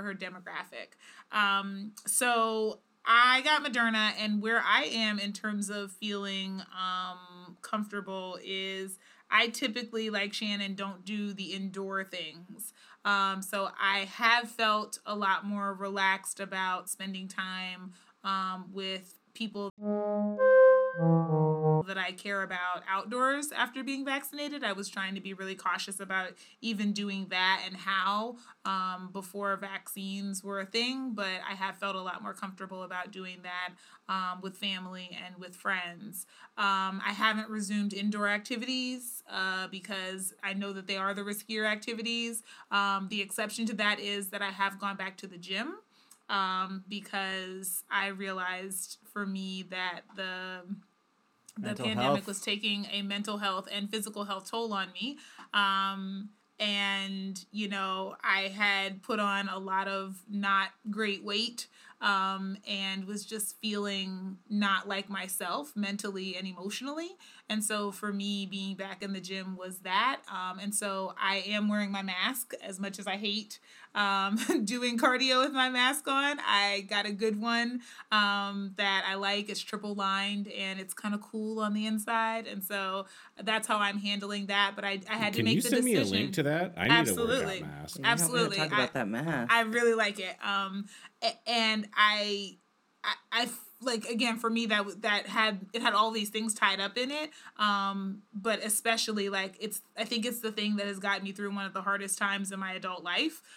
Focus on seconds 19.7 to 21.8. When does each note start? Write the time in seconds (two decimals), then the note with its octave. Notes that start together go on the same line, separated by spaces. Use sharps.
19.80 G#3
20.39 C5
20.96 E3
21.25 D#3
21.61 D#3